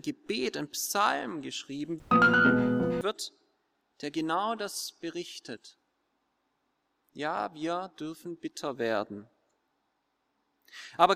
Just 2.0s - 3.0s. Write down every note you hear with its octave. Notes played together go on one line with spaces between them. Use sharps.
A#2 F3 B3 D#6
F6
F#6
B2 G#3 B3
F3 B3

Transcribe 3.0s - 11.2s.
wird, der genau das berichtet. Ja, wir dürfen bitter werden. Aber